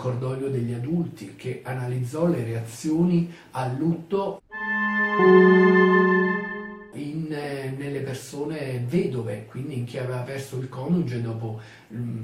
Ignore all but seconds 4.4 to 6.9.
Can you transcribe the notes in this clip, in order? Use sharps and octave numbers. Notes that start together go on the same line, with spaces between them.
G#3 A5 C6
F#3 F#4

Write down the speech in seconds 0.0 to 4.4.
cordoglio degli adulti che analizzò le reazioni al lutto